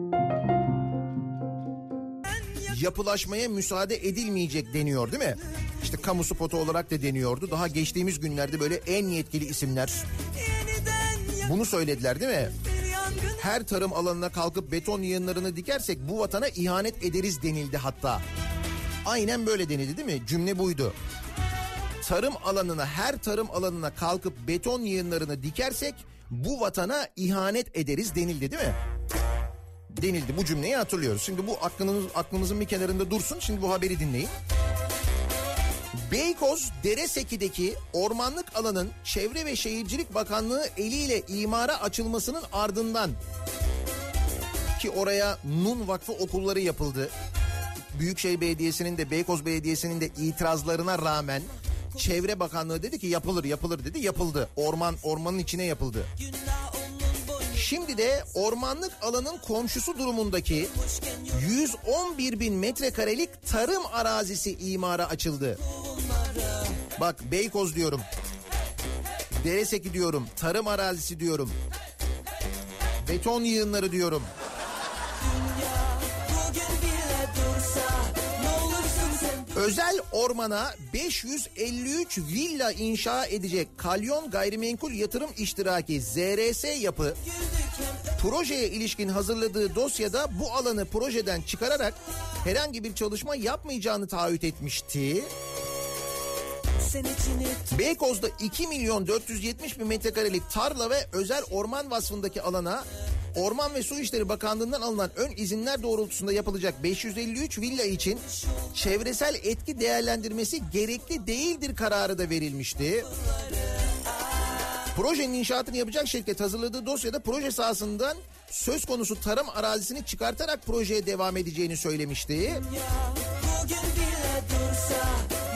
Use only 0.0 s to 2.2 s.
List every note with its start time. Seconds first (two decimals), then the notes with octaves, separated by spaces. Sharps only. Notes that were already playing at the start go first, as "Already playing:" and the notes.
Already playing: F3
0.12 F4 F5
0.19 C3
0.30 D#5
0.43 C2
0.49 F4 F5
0.67 C3
0.92 C4
1.16 C3
1.41 C4
1.66 C4
1.91 C4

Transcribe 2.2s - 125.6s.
yapılaşmaya müsaade edilmeyecek deniyor değil mi? İşte kamu spotu olarak da deniyordu. Daha geçtiğimiz günlerde böyle en yetkili isimler bunu söylediler değil mi? Her tarım alanına kalkıp beton yığınlarını dikersek bu vatana ihanet ederiz denildi hatta. Aynen böyle denildi değil mi? Cümle buydu. Tarım alanına her tarım alanına kalkıp beton yığınlarını dikersek bu vatana ihanet ederiz denildi değil mi? Denildi bu cümleyi hatırlıyoruz. Şimdi bu aklınız, aklınızın bir kenarında dursun. Şimdi bu haberi dinleyin. Beykoz Dereseki'deki ormanlık alanın Çevre ve Şehircilik Bakanlığı eliyle imara açılmasının ardından ki oraya Nun Vakfı okulları yapıldı. Büyükşehir Belediyesi'nin de Beykoz Belediyesi'nin de itirazlarına rağmen Çevre Bakanlığı dedi ki yapılır yapılır dedi yapıldı. Orman ormanın içine yapıldı. boynu Şimdi de ormanlık alanın komşusu durumundaki Hoşken yok 111 bin metrekarelik tarım arazisi imara açıldı. Bak Beykoz diyorum. Dereseki diyorum. Tarım arazisi diyorum. Beton yığınları diyorum. Özel ormana 553 villa inşa edecek Kalyon Gayrimenkul Yatırım İştiraki ZRS yapı projeye ilişkin hazırladığı dosyada bu alanı projeden çıkararak herhangi bir çalışma yapmayacağını taahhüt etmişti. Beykoz'da 2 milyon 470 bin metrekarelik tarla ve özel orman vasfındaki alana Orman ve Su İşleri Bakanlığı'ndan alınan ön izinler doğrultusunda yapılacak 553 villa için çevresel etki değerlendirmesi gerekli değildir kararı da verilmişti. Projenin inşaatını yapacak şirket hazırladığı dosyada proje sahasından söz konusu tarım arazisini çıkartarak projeye devam edeceğini söylemişti. ya Bugün bile dursa